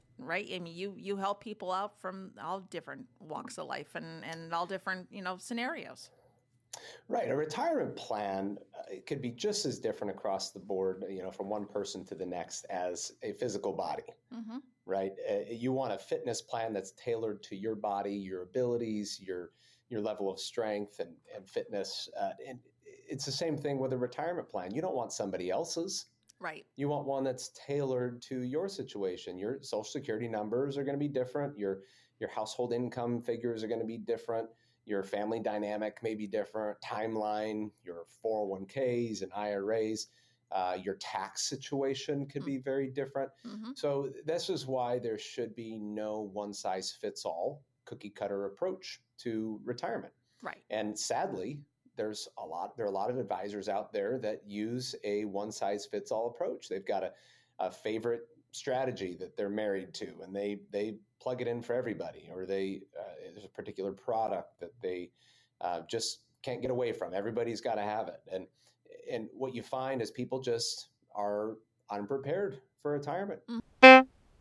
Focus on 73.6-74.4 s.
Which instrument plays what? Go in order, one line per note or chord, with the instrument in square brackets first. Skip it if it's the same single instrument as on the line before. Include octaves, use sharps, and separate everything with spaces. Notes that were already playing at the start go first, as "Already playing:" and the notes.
[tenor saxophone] C4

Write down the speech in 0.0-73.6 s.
right? I mean, you you help people out from all different walks of life and and all different you know scenarios. Right. A retirement plan uh, it could be just as different across the board, you know, from one person to the next as a physical body. Mm-hmm. Right. Uh, you want a fitness plan that's tailored to your body, your abilities, your your level of strength and, and fitness. Uh, and it's the same thing with a retirement plan. You don't want somebody else's. Right. You want one that's tailored to your situation. Your social security numbers are going to be different. Your your household income figures are going to be different. Your family dynamic may be different. Timeline, your 401ks and IRAs, uh, your tax situation could be very different. Mm-hmm. So this is why there should be no one size fits all cookie cutter approach to retirement. Right. And sadly, there's a lot there are a lot of advisors out there that use a one size fits all approach. They've got a, a favorite strategy that they're married to and they they plug it in for everybody or they uh, there's a particular product that they uh, just can't get away from. Everybody's got to have it. And and what you find is people just are unprepared for retirement mm-hmm.